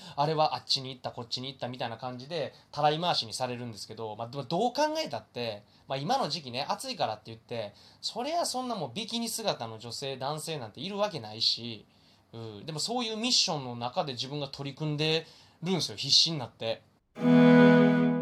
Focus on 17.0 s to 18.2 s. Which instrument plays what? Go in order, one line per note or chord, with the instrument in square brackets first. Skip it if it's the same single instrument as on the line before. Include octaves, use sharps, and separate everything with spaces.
[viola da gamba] E3 G#3 B3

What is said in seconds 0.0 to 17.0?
あれはあっちに行ったこっちに行ったみたいな感じでたらい回しにされるんですけど、まあ、どう考えたって、まあ、今の時期ね暑いからって言ってそりゃそんなもうビキニ姿の女性男性なんているわけないし、うん、でもそういうミッションの中で自分が取り組んでるんですよ必死になって。